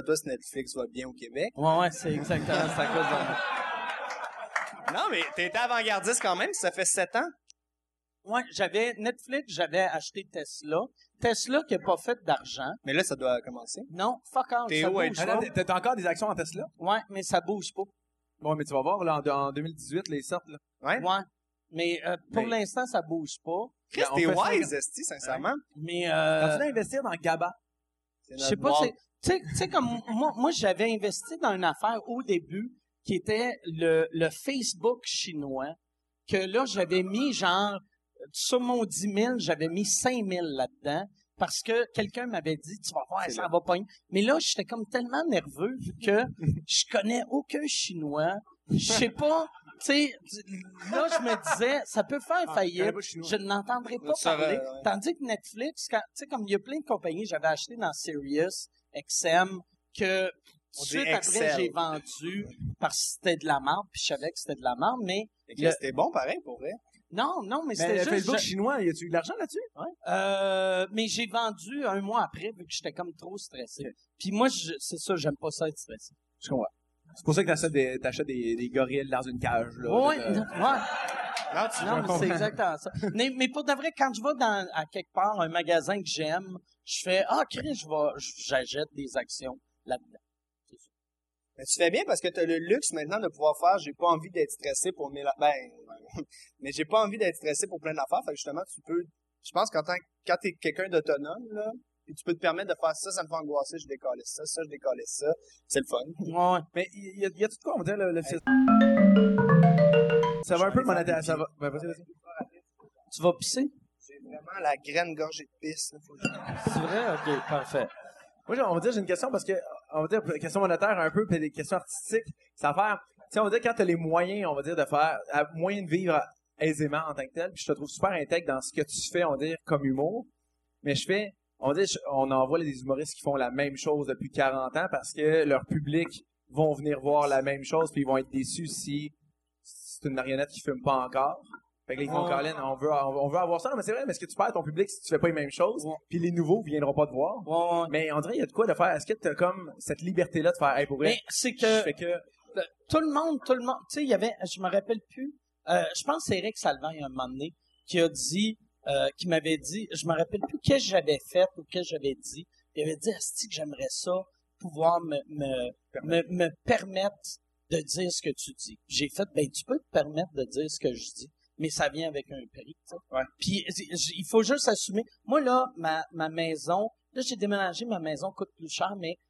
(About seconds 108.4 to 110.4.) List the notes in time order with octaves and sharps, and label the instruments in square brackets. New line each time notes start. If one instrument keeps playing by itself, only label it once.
[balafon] C4
A3
C#5
G3
A4
D3
E3
F5
D5
A#4
A#4
B5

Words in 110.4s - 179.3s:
ça va un peu monétaire, faire ça va. Ben, vas-y, vas-y. Tu vas pisser? j'ai vraiment la graine gorgée de pisse là, faut que je- C'est vrai? OK, parfait. Moi, j'ai- on va dire, j'ai une question parce que, on va dire, question monétaire un peu, puis des questions artistiques, ça va faire, tu sais, on va dire, quand t'as les moyens, on va dire, de faire, à- moyen de vivre aisément en tant que tel, puis je te trouve super intègre dans ce que tu fais, on va dire, comme humour, mais je fais, on va dire, je- on envoie des humoristes qui font la même chose depuis 40 ans parce que leur public vont venir voir la même chose, puis ils vont être déçus si c'est une marionnette qui fume pas encore. Fait que ils font Ouais. Colin, on veut, on veut avoir ça. Non, mais c'est vrai, mais est-ce que tu perds ton public si tu fais pas les mêmes choses? Ouais. Puis les nouveaux viendront pas te voir? Ouais, ouais. Mais dirait, il y a de quoi de faire? Est-ce que t'as comme cette liberté-là de faire, hey, pour vrai, Mais c'est que fais que, le- tout le monde, tout le monde, tu sais, il y avait, je me rappelle plus, euh, je pense que c'est Eric Salvant, il y a un moment donné, qui a dit, euh, qui m'avait dit, je me rappelle plus qu'est-ce que j'avais fait ou qu'est-ce que j'avais dit. Il avait dit, Asti, que j'aimerais ça, pouvoir me, me, me, me permettre de dire ce que tu dis. J'ai fait, ben, tu peux te permettre de dire ce que je dis, mais ça vient avec un prix, tu sais. Ouais. Puis, il faut juste assumer. Moi, là, ma, ma maison, là, j'ai déménagé, ma maison coûte plus cher, mais,